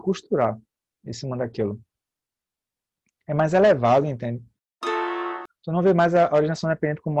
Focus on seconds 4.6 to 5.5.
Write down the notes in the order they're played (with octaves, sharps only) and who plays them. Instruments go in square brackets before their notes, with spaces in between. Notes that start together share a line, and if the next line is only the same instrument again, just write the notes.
[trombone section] B1 F#3 A3 [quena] F4 [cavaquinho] A4 D#6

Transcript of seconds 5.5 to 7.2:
Tu não vê mais a originação dependente como